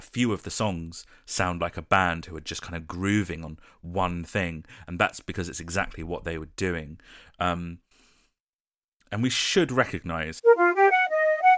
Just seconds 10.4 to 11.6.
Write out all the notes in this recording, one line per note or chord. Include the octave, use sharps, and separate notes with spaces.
A#4
F4
G4
F#5
D#5
F#5